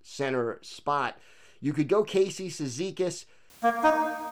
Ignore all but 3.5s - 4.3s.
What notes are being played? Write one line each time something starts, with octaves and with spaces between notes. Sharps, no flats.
A#3
D#4